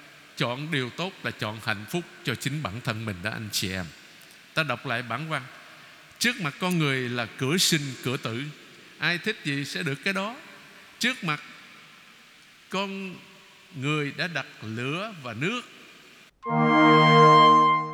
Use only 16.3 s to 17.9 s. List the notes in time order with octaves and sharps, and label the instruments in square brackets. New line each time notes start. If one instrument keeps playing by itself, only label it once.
[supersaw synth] D#3 A#3 [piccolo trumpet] C6